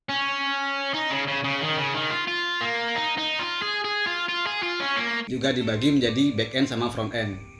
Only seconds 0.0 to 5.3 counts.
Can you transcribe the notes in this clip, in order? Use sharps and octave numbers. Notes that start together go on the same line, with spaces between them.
C#4
D#4
C#3
C#3
C#3
D#3
C#3
D#3
F4
F4
A#3
D#4
D#4
F4
G#4
G#4
F4
F4
G#4
F4
C#4
A#3